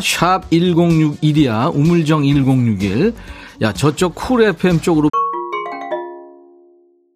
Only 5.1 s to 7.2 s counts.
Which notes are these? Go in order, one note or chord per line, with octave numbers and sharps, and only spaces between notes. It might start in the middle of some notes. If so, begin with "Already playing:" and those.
A#4 C#6
F4
G#4 C6
F5
C#4 G5
F5
F4 D#5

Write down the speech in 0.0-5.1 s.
샵 1061이야. 우물정 1061야 저쪽 쿨 FM 쪽으로